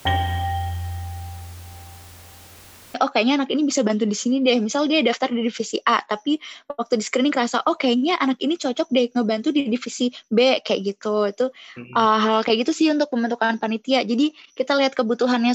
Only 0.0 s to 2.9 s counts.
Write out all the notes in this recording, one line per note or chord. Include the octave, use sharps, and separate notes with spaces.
F2 G5 A#6 G7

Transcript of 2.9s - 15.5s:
oh kayaknya anak ini bisa bantu di sini deh. Misal dia daftar di divisi A tapi waktu di screening kerasa oh kayaknya anak ini cocok deh ngebantu di divisi B kayak gitu. Itu hmm. uh, hal kayak gitu sih untuk pembentukan panitia. Jadi kita lihat kebutuhannya